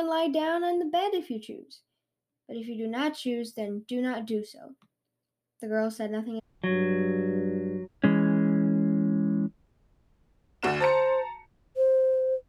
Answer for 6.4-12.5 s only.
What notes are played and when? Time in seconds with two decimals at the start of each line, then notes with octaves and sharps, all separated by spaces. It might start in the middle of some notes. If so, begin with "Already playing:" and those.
6.64 G2 F#3
8.04 E3 G#3 C#4
10.63 D2 D3 E7
10.80 C5 A5 A#5 C#7
11.77 C5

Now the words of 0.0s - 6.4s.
and lie down on the bed if you choose. But if you do not choose, then do not do so. The girl said nothing